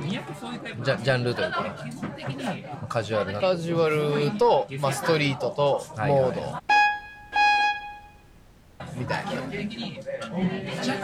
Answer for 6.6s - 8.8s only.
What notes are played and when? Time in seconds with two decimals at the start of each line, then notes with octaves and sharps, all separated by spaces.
6.69 G#5
7.34 G#5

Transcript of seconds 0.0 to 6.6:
ジャジャンルというか、カジュアルな。カジュアルと、まあ、ストリートとはいモード